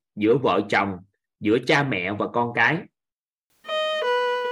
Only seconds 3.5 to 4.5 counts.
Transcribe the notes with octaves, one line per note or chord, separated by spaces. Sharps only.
D#5
B4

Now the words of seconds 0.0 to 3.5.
giữa vợ chồng, giữa cha mẹ và con cái.